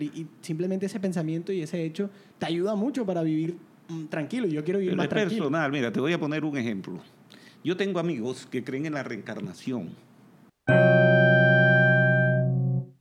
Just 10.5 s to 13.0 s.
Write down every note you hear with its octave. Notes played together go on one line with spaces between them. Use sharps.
C3 F3 F#3 D#5 G5